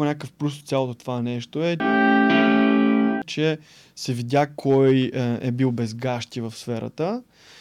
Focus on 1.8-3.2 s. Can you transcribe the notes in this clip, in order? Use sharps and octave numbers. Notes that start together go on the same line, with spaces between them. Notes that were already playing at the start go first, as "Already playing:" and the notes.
Already playing: A3 C#4 E4 G4
A3 C#4 E4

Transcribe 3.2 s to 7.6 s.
че се видя кой е, е бил безгащи в сферата